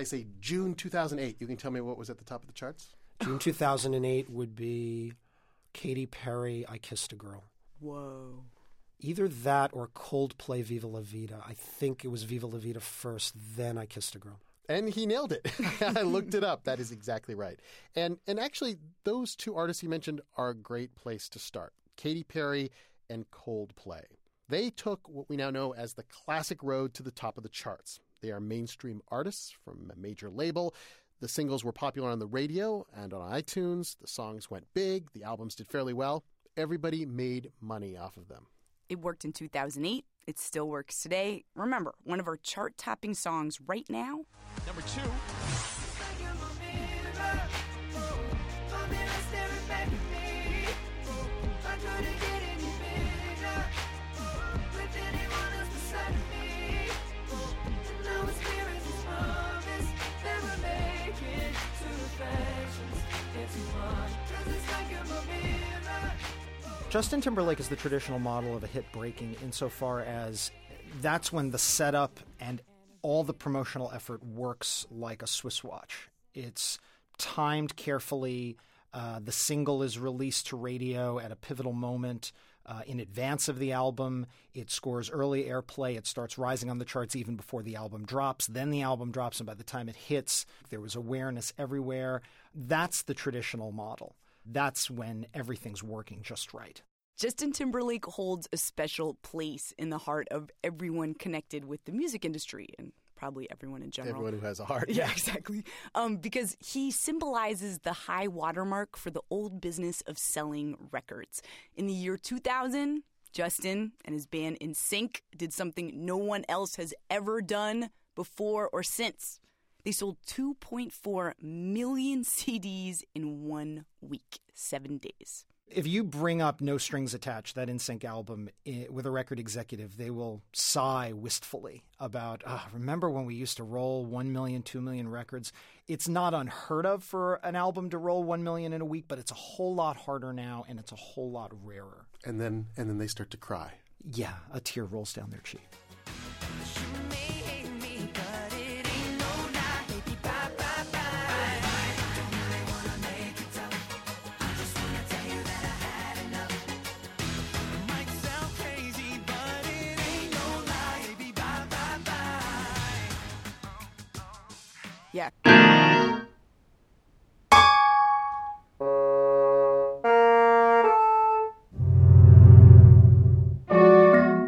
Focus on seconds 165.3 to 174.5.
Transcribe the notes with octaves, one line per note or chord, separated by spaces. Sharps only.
B2 D#3 F3 A3 D4 A#4 G6 G#6
G#5 C#6 D6 C#7
C#3
A#3
A4
A#1 F#2 C3
F3 F#3 G#3 F#4 D5
B3 A#6